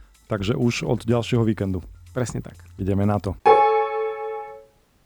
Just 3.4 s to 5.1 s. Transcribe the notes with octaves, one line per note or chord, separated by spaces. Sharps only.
A4 C#5 G#5